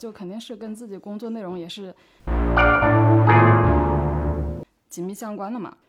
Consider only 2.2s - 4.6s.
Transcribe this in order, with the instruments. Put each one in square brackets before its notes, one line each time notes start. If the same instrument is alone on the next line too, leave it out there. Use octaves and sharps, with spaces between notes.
[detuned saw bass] A#1
[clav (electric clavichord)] D5 F5 F#5
[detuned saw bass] A2 [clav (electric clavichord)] D4
[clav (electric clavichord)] G#1 A#2 G#4
[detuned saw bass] D2